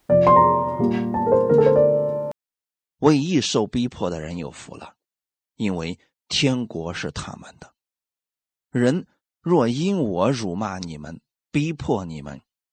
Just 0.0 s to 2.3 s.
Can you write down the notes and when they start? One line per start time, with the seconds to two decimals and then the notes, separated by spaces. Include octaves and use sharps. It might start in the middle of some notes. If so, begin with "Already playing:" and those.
0.09 F2 C3 F3 D5
0.27 C6
0.36 A#5
0.79 A#2 G3 A#3
1.14 A5
1.26 A#4
1.32 C5
1.49 D3 A3 C4 A#4
1.58 A4
1.66 C5
1.76 D5